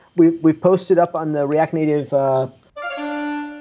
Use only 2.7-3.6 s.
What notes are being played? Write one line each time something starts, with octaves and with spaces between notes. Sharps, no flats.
D5
F5
C#5
D4